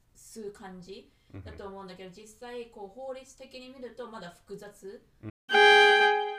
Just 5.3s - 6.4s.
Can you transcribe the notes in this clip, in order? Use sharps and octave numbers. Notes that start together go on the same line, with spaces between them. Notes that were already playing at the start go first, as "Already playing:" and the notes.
G#4 G5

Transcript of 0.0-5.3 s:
吸う感じだと思うんだけど、実際こう法律的に見るとまだ複雑